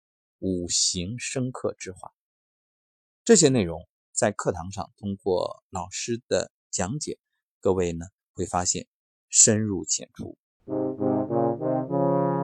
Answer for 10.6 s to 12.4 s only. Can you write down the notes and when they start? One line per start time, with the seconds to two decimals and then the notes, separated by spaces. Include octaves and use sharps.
10.69 G#2 C3
10.99 G#2 C3
11.29 A#2 C#3
11.60 C3 D#3
11.90 C#3 F3